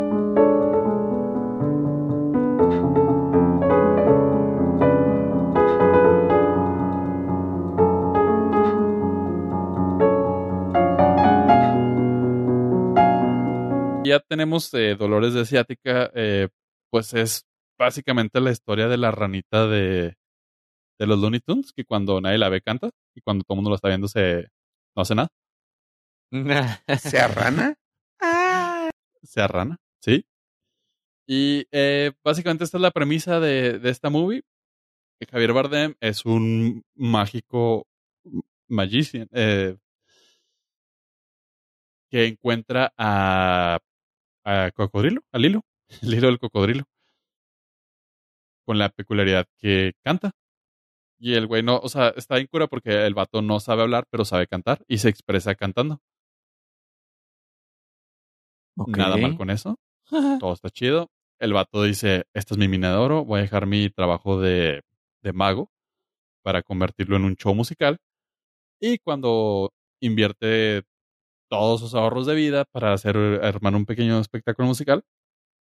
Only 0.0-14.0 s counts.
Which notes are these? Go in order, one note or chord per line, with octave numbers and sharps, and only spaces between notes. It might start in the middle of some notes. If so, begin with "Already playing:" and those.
Already playing: G#3 D4 D5
G#3
D4 A4 C#5
D4
A4
G#3
B3
B3
D3
D3
D3
B3
F2 A4
C#3
A4
C#3
F2 A4
F2 C#5
G#4 B4
G#3
D5
C#3 A4 C#5
G#3
F2
C#3 B4 D5
G#3
F2
F3 G#4 B4
F#2 G#4 B4
B4
F3 A4
D4 G#4
F#2
F#2
F#2
F#2
F3
F#2 A4
F#2
G#4
A3
G#3 G#4
G#3
F#2
F3
F#2
F#2
F#2 A4 C#5
F#2
F#2
F3 C#5 F5
F#2 D5 F#5
G#5
G#3 D5 F#5
B2 F5 G#5
B2
B2
B2
B2
F#3
F#3 F5 G#5
B2
B2
C#4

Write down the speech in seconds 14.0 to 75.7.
ya tenemos eh, dolores de ciática, eh, pues es básicamente la historia de la ranita de, de los Looney Tunes, que cuando nadie la ve canta y cuando todo el mundo la está viendo se no hace nada, ¿Sea rana? se arrana, ¿sí? Y eh, básicamente esta es la premisa de, de esta movie. Que Javier Bardem es un mágico magician eh, que encuentra a, a Cocodrilo, a Lilo, Lilo del Cocodrilo, con la peculiaridad que canta. Y el güey no, o sea, está en cura porque el vato no sabe hablar, pero sabe cantar y se expresa cantando. Ok. Nada mal con eso. todo está chido. El vato dice, este es mi mina de oro, voy a dejar mi trabajo de, de mago para convertirlo en un show musical. Y cuando invierte todos sus ahorros de vida para hacer, armar un pequeño espectáculo musical,